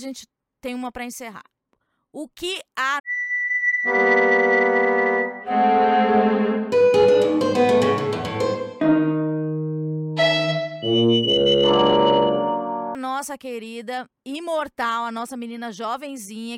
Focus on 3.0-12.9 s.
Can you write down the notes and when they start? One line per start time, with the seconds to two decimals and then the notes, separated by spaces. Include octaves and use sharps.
3.06 B6
3.85 G3 A#3 B3
5.46 G#3 A3 C4 F#5
6.72 B4
6.94 G#4
7.08 D4
7.22 D#2
7.41 C5
7.55 B3
7.69 A3
7.82 C#3
7.98 A2
8.13 E2
8.25 A2
8.40 C5
8.81 D#3 D#4
10.17 E5
10.83 A#2 F#7
11.24 C#2
11.63 D3 F#3 A#3